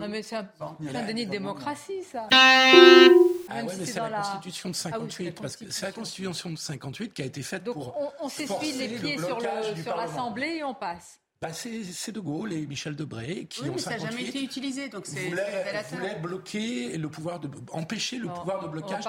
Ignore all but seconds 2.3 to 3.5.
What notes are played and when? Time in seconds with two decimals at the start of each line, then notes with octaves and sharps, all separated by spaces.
2.32 C4
2.73 F4 F#4